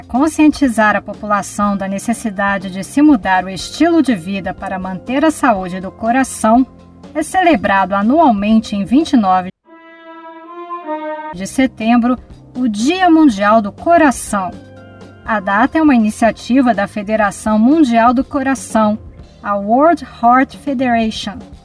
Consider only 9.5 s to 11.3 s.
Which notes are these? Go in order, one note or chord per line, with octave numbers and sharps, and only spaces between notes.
E4
F4
D#4